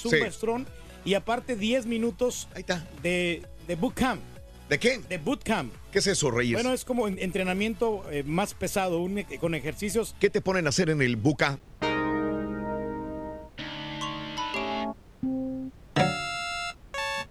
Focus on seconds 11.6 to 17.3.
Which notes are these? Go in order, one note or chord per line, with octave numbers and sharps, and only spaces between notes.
C2 G#3 D#4 A#4 A#5
D2 D4 D#4
C6 C#6 F7
A4 B4 A5 B5
A3 C#4 G4 G#4 E5 D7
C4
D3 F#3 F5 E6
C#5 A5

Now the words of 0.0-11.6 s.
Zumba Sí. Strong y aparte 10 minutos de, de bootcamp. ¿De qué? De bootcamp. ¿Qué es eso, Reyes? Bueno, es como en- entrenamiento eh, más pesado, un- con ejercicios. ¿Qué te ponen a hacer en el buca?